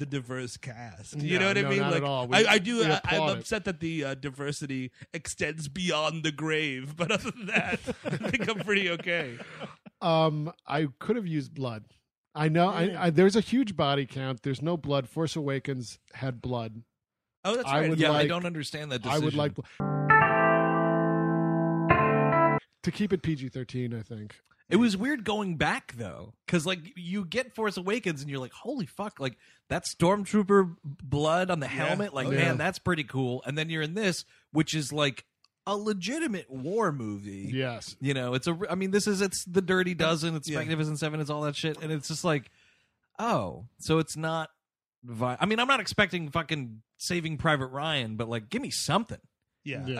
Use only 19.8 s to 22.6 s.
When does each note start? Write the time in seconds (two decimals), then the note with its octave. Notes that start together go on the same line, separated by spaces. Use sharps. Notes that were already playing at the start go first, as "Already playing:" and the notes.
Already playing: D3 G3 C4
20.10 A4
20.21 E3 A3 C4 G4
21.90 D3 A3 C4 F4
22.32 E4